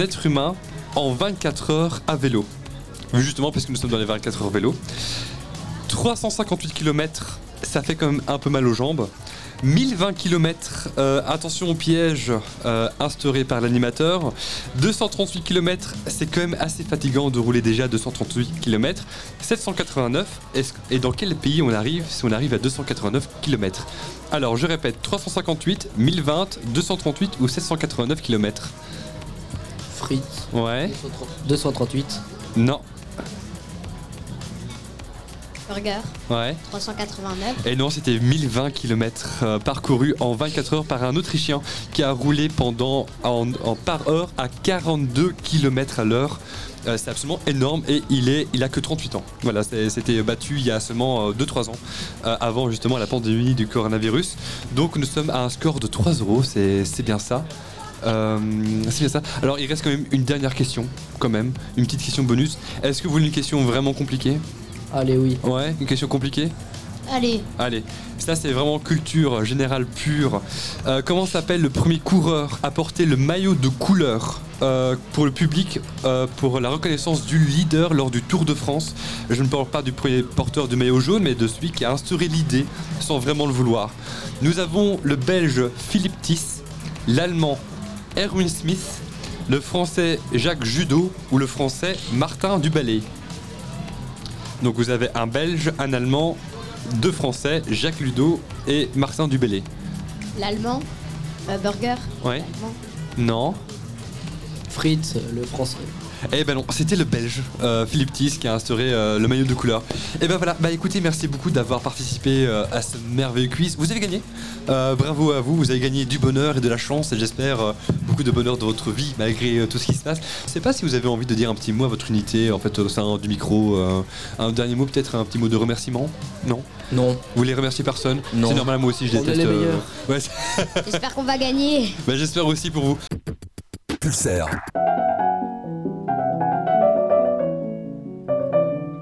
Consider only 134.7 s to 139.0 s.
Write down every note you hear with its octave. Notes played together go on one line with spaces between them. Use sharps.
F3 E5 F#5
F5 G5
A#3 E5 F#5
F5 G5
F#3 F#5 G#5
A#3
E3
G3
C3 F5 G5
E5 F#5
E3
F#5 G#5
F#3 F5 G5
E5 F#5
A3
D5 E5
F#3 D5
D5 E5
B3
D5
E3 C#5
A3
C#3
F#3
C3 D5
C#5
E3 D5
D3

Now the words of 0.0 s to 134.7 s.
être humain en 24 heures à vélo? Justement parce que nous sommes dans les 24 heures vélo. 358 km, ça fait quand même un peu mal aux jambes. 1020 km, attention au piège euh, instauré par l'animateur. 238 km, c'est quand même assez fatigant de rouler déjà 238 km. 789, est-ce- et dans quel pays on arrive si on arrive à 289 km Alors je répète, 358, 1020, 238 ou 789 km Frites, Ouais 238. Non Burger. Ouais 389. Et non, c'était 1020 km parcourus en 24 heures par un Autrichien qui a roulé pendant en, en par heure à 42 km à l'heure. Euh, c'est absolument énorme et il est, il a que 38 ans. Voilà, c'était battu il y a seulement 2-3 ans, euh, avant justement la pandémie du coronavirus. Donc nous sommes à un score de 3 euros, c'est c'est bien ça. Euh, c'est bien ça. Alors il reste quand même une dernière question, quand même, une petite question bonus. Est-ce que vous voulez une question vraiment compliquée? Allez, oui. Ouais, une question compliquée Allez, Allez, ça c'est vraiment culture générale pure. Euh, comment s'appelle le premier coureur à porter le maillot de couleur euh, pour le public euh, pour la reconnaissance du leader lors du Tour de France? Je ne parle pas du premier porteur du maillot jaune, mais de celui qui a instauré l'idée sans vraiment le vouloir. Nous avons le belge Philippe Tiss, l'allemand Erwin Smith, le français Jacques Judo ou le français Martin Duballet. Donc vous avez un belge, un allemand, deux français, Jacques Ludo et Martin Dubélé. l'allemand, euh, burger, Ouais. Non. Fritz, euh, le français. Eh ben non, c'était le belge, euh, Philippe Tiss, qui a instauré euh, le maillot de couleur. Et ben voilà, bah écoutez, merci beaucoup d'avoir participé euh, à ce merveilleux quiz. Vous avez gagné. Euh, bravo à vous, vous avez gagné du bonheur et de la chance et j'espère euh, beaucoup de bonheur dans votre vie malgré euh, tout ce qui se passe. Je sais pas si vous avez envie de dire un petit mot à votre unité, en fait, au sein du micro. euh, un dernier mot, peut-être un petit mot de remerciement? Non? Non. Vous voulez remercier personne? Non. C'est normal, moi aussi je On est déteste. les. Ouais, c'est- J'espère qu'on va gagner. bah, j'espère aussi pour vous. Pulsaire,